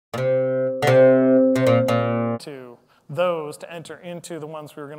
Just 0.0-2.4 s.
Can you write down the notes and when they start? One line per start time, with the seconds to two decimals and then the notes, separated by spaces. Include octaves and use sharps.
0.14 A#2
0.18 C3
0.82 D3
0.87 C3
1.56 C3
1.67 A#2
1.88 A#2